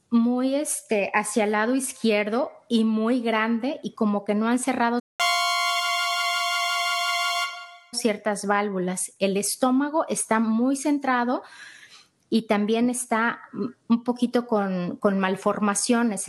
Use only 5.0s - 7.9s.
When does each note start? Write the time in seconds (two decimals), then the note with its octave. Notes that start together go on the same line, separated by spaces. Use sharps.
5.20 F5 C6 C#6